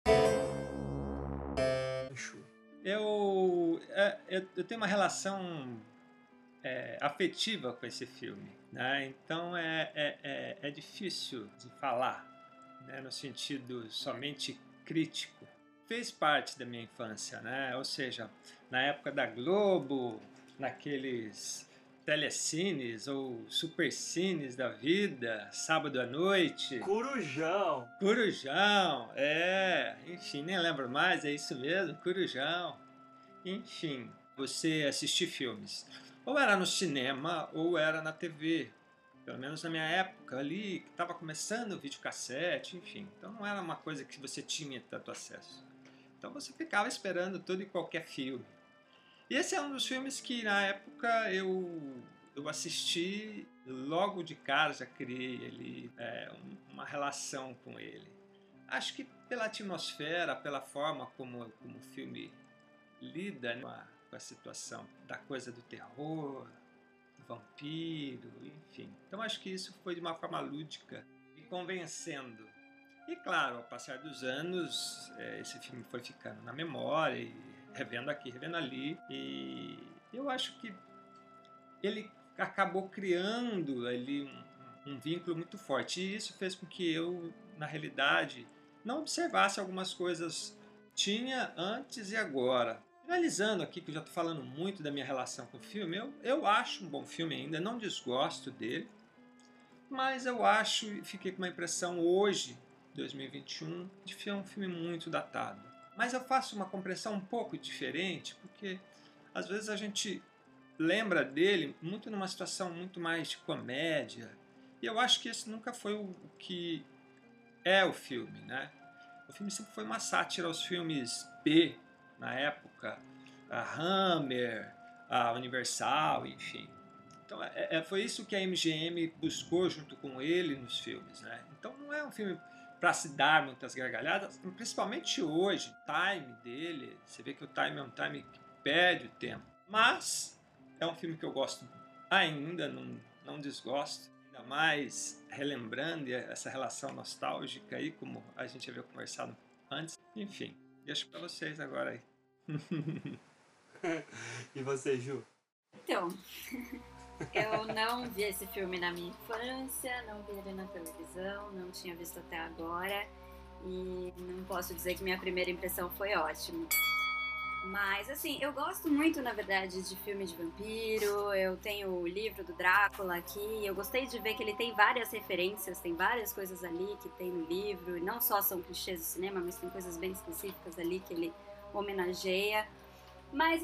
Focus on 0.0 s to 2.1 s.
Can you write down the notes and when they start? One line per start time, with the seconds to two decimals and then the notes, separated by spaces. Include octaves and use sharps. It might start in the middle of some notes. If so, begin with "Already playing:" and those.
0.06 C#2 C3 A3 B3
0.25 C5
1.57 C3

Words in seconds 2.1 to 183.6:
achou. Eu, é, eu, eu tenho uma relação é, afetiva com esse filme, né? Então é, é, é, é difícil de falar, né? No sentido somente crítico. Fez parte da minha infância, né? Ou seja, na época da Globo, naqueles telecines ou supercines da vida, sábado à noite. Corujão! Corujão, é, enfim, nem lembro mais, é isso mesmo, Corujão. Enfim, você assistir filmes. Ou era no cinema ou era na TV. Pelo menos na minha época ali, que estava começando o videocassete, enfim. Então não era uma coisa que você tinha tanto acesso. Então você ficava esperando todo e qualquer filme. E esse é um dos filmes que na época eu, eu assisti logo de cara, já criei ali é, um- uma relação com ele. Acho que pela atmosfera, pela forma como, como o filme lida né, com, a, com a situação da coisa do terror, do vampiro, enfim. Então acho que isso foi de uma forma lúdica e convencendo. E claro, ao passar dos anos, eh, esse filme foi ficando na memória e revendo aqui, revendo ali. E eu acho que ele acabou criando ali um, um vínculo muito forte. E isso fez com que eu, na realidade, não observasse algumas coisas tinha antes e agora. Finalizando aqui, que eu já estou falando muito da minha relação com o filme, eu, eu acho um bom filme ainda, não desgosto dele, mas eu acho e fiquei com uma impressão hoje, 2021, de que é um filme muito datado. Mas eu faço uma compreensão um pouco diferente, porque às vezes a gente lembra dele muito numa situação muito mais de comédia, e eu acho que esse nunca foi o o que é o filme, né? O filme sempre foi uma sátira aos filmes B na época, a Hammer, a Universal, enfim. Então é, é- foi isso que a MGM buscou junto com ele nos filmes, né? Então não é um filme para se dar muitas gargalhadas, principalmente hoje. O time dele, você vê que o time é um time que perde o tempo. Mas é um filme que eu gosto ainda, não, não desgosto. Ainda mais relembrando essa relação nostálgica aí, como a gente havia conversado antes. Enfim, deixo para vocês agora aí. E você, Ju? Então, eu não vi esse filme na minha infância, não vi ele na televisão, não tinha visto até agora e não posso dizer que minha primeira impressão foi ótima. Mas, assim, eu gosto muito, na verdade, de filme de vampiro. Eu tenho o livro do Drácula aqui. Eu gostei de ver que ele tem várias referências, tem várias coisas ali que tem no livro. E não só são clichês do cinema, mas tem coisas bem específicas ali que ele homenageia. Mas